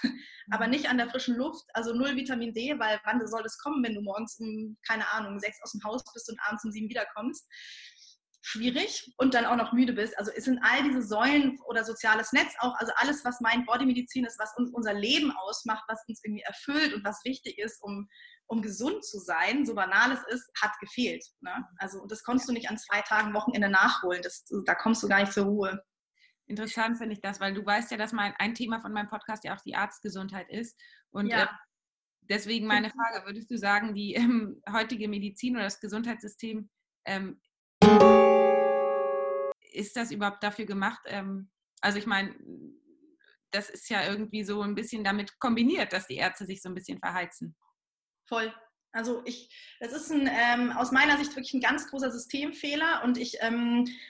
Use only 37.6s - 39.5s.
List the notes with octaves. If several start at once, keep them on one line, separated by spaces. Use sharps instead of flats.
G#3 A3 B3 G#4
G4 C#5